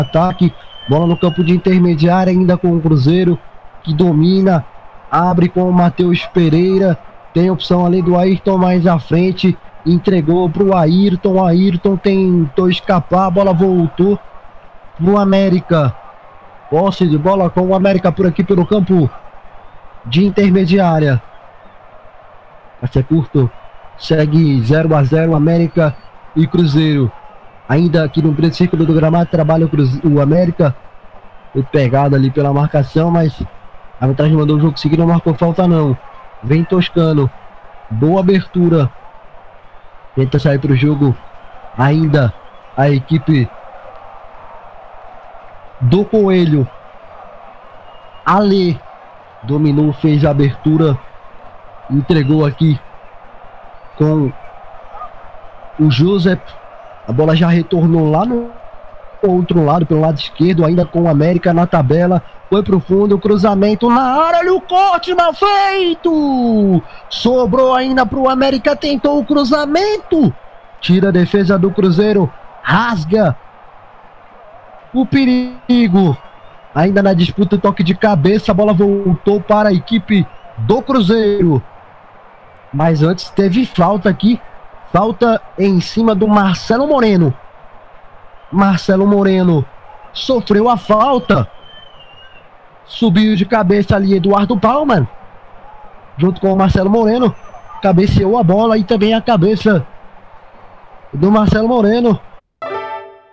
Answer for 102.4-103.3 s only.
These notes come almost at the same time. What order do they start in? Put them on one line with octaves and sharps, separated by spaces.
E5 D5 G4 A4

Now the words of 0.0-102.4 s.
ataque. Bola no campo de intermediária, ainda com o Cruzeiro. Que domina. Abre com o Matheus Pereira. Tem opção ali do Ayrton mais à frente. Entregou para o Ayrton. Ayrton tentou escapar. A bola voltou no América. Posse de bola com o América por aqui pelo campo de intermediária. Vai ser curto. Segue 0 a 0 América e Cruzeiro. Ainda aqui no grande círculo do gramado trabalha o, Cruzeiro, o América. Foi pegado ali pela marcação, mas a arbitragem mandou o jogo seguir, não marcou falta não. Vem Toscano. Boa abertura. Tenta sair para o jogo. Ainda a equipe do Coelho. Ale dominou, fez a abertura, entregou aqui com o Joseph. A bola já retornou lá no outro lado, pelo lado esquerdo, ainda com o América na tabela. Foi pro fundo, cruzamento na área, olha o corte mal feito! Sobrou ainda pro América, tentou o cruzamento. Tira a defesa do Cruzeiro, rasga o perigo. Ainda na disputa, toque de cabeça, a bola voltou para a equipe do Cruzeiro. Mas antes teve falta aqui. Falta em cima do Marcelo Moreno. Marcelo Moreno sofreu a falta. Subiu de cabeça ali Eduardo Palmer. Junto com o Marcelo Moreno. Cabeceou a bola e também a cabeça do Marcelo Moreno.